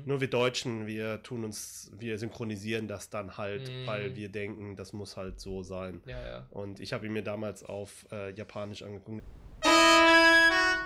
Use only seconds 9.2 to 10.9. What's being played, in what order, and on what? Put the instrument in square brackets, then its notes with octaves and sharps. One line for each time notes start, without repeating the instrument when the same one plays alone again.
[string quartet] E4 [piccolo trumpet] D#5
[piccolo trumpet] G#6
F#4